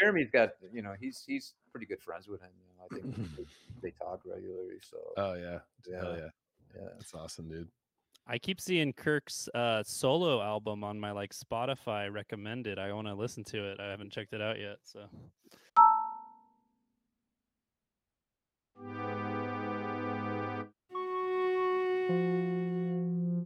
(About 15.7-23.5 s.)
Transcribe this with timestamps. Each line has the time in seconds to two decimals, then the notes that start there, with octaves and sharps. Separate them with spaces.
15.76 A5 A#5 E6
18.77 G#2 B3 G4
20.95 F#4 C#6
22.09 F3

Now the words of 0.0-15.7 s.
Jeremy's got, you know, he's he's pretty good friends with him. You know, I think they, they talk regularly. So Oh yeah, hell Yeah. yeah, yeah, that's awesome, dude. I keep seeing Kirk's uh, solo album on my like Spotify recommended. I want to listen to it. I haven't checked it out yet, so